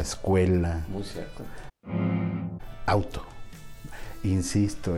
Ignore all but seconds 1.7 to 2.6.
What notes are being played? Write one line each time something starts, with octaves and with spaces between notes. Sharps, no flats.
E2 G#2 E3 F3 C4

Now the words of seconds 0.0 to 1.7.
escuela, Muy cierto.